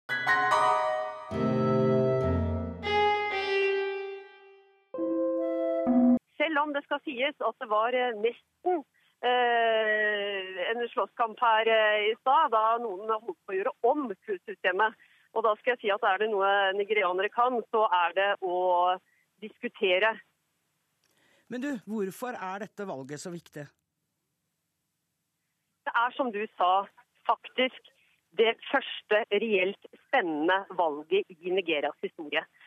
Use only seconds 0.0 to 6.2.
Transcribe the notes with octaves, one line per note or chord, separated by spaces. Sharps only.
F#6 G#6 B6
F#5 C6 F#6 A#6
D#5 F#5 A#5 B5 D6
A2 C3 D#3 E5
F2 A#3
G#4
G4
E4 C5
E5
B3 C4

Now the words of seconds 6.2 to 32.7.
Selv om det skal sies at det var eh, nesten Eh, en slåsskamp her eh, i stad, da noen holdt på å gjøre om kurssystemet. Og da skal jeg si at er det noe nigerianere kan, så er det å diskutere. Men du, hvorfor er dette valget så viktig? Det er som du sa, faktisk det første reelt spennende valget i Nigerias historie.